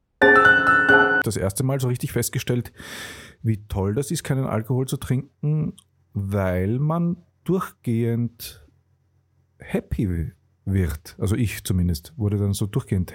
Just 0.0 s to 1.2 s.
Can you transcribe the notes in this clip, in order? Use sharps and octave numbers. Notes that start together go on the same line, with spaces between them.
C#4 G#4 C5 F#5 A5 A6
E6
F#6
E6
C#4 G#4 C5 F#5 A5 F#6